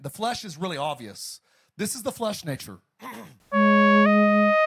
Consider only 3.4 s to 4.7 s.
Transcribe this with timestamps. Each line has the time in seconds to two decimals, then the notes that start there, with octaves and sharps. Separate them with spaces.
3.53 G#3 C#5
4.06 D#5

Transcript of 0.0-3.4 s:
The flesh is really obvious. This is the flesh nature.